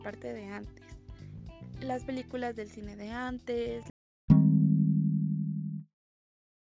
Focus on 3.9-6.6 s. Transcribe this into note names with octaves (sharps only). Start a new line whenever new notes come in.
D#3 G3 G#3 C4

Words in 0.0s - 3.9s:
parte de antes. Las películas del cine de antes,